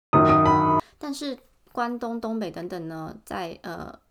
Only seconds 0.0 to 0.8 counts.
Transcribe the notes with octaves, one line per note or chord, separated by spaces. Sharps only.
F#2 D#3 F#3 D#6
D#6
B5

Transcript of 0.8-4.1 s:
但是关东、东北等等呢，在呃